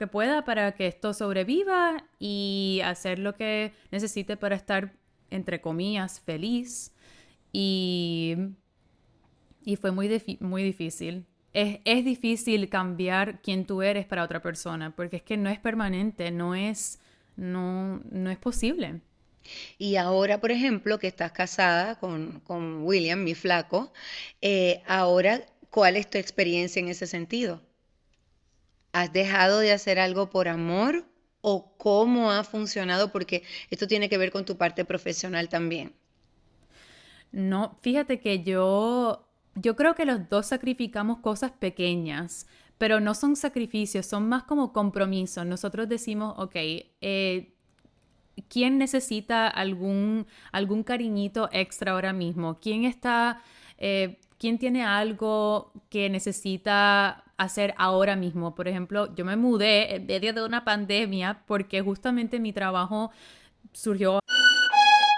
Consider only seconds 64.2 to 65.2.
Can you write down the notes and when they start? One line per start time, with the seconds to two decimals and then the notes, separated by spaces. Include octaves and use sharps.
64.31 F#6
64.73 G#5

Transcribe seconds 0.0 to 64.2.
que pueda para que esto sobreviva y hacer lo que necesite para estar, entre comillas, feliz. Y, y fue muy, muy difícil. Es, es, difícil cambiar quien tú eres para otra persona, porque es que no es permanente, no es, no, no es posible. Y ahora, por ejemplo, que estás casada con, con William, mi flaco, eh, ahora, ¿cuál es tu experiencia en ese sentido? ¿Has dejado de hacer algo por amor o cómo ha funcionado? Porque esto tiene que ver con tu parte profesional también. No, fíjate que yo, yo creo que los dos sacrificamos cosas pequeñas, pero no son sacrificios, son más como compromisos. Nosotros decimos, ok, eh, ¿quién necesita algún, algún cariñito extra ahora mismo? ¿Quién está, eh, quién tiene algo que necesita hacer ahora mismo? Por ejemplo, yo me mudé en medio de una pandemia porque justamente mi trabajo surgió